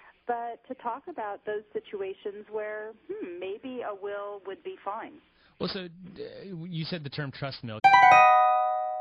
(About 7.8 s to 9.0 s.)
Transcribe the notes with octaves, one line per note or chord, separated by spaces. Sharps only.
G5
B5
F#5
D#5